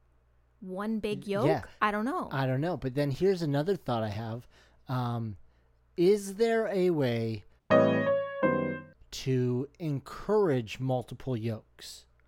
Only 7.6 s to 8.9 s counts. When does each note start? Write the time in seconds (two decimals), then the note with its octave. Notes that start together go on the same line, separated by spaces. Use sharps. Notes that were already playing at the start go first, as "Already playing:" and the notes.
7.70 A2 E3 G3 C4 C#5 D#5
8.06 C#5
8.42 F#2 D#3 G3 B3 C5